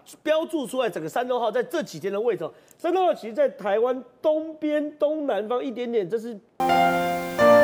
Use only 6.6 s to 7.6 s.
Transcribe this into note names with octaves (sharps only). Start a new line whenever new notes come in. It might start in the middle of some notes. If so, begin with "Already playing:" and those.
Already playing: F3 C4 G5
F5
A#2 A#3 D4 D5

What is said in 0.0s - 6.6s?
标注出来整个山东号在这几天的位置。山东号其实在台湾东边东南方一点点，这是。